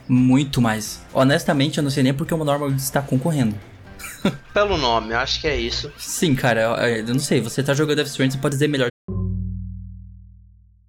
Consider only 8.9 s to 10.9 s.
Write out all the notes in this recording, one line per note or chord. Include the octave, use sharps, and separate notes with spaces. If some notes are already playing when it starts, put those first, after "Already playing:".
A#1 G2 F#3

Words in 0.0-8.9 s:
Muito mais. Honestamente, eu não sei nem porque o Normal está concorrendo. Pelo nome, acho que é isso. Sim, cara, eu, eu não sei, você tá jogando Death Stranding, você pode dizer melhor